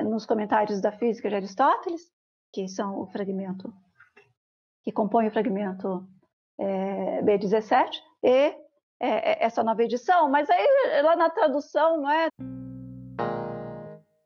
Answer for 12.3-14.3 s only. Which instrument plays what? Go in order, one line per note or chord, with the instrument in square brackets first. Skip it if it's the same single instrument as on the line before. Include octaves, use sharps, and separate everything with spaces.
[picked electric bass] B1 C4
[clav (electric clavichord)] A#2 [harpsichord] D#3 G#3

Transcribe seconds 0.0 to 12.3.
nos comentários da física de Aristóteles, que são o fragmento que compõe o fragmento é, B17, e é, é, essa nova edição, mas aí lá na tradução não é